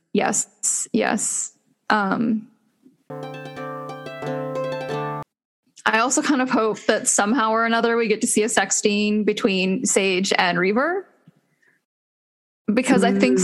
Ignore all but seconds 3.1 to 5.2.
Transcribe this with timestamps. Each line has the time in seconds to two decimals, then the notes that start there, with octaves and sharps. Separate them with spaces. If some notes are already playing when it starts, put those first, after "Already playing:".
Already playing: D3 C4
3.23 G5
3.34 A5
3.45 G5
3.56 D3 C4 D5
3.89 G5
4.06 E5
4.22 D3 C4
4.55 C5
4.64 E5
4.72 A5
4.81 G5
4.89 D3 A3 D4 A5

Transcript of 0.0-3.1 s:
Yes, yes. Um,